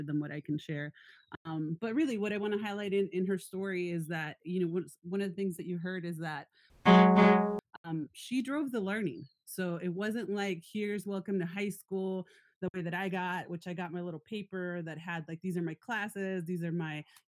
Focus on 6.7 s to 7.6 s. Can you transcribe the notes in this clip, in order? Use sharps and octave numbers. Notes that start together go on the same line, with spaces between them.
F#3 G#3
F#3 G#3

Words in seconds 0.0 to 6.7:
than what I can share. Um, but really, what I want to highlight in in her story is that you know one of the things that you heard is that